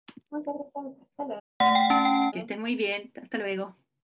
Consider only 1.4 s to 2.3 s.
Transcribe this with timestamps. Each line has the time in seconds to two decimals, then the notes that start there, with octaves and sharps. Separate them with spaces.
1.60 A3 F#5
1.75 G5
1.90 C#4 A5
2.05 G5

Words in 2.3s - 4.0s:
Que estén muy bien. Hasta luego.